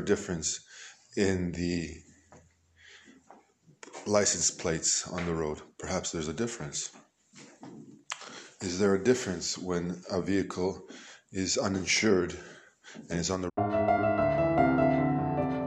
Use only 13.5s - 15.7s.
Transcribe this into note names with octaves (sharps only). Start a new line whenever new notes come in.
G#2 F5
E5
G#2
F5
G#2
E5
D2 E5
E3 E5
C3 F5
D3 E5
D3
F2
C3 D5